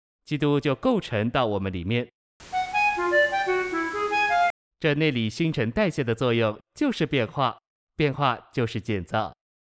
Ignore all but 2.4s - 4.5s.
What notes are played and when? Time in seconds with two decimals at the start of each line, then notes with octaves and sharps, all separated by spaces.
2.53 F#5
2.73 G#5
2.97 F4
3.11 D5
3.32 G5
3.47 F#4
3.72 E4
3.93 G#4
4.11 G#5
4.30 F5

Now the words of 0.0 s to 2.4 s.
基督就构成到我们里面。